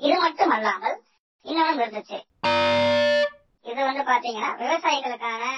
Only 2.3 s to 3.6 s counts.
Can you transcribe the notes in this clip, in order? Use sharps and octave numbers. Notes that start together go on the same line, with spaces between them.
D5 A#5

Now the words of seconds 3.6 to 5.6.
இது வந்து பாத்தீங்கன்னா விவசாயிகளுக்கான